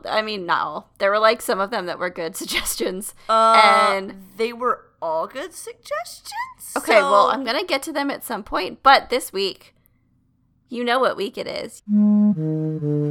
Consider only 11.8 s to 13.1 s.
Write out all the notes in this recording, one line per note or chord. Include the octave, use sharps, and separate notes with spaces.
G#3
D#3
D3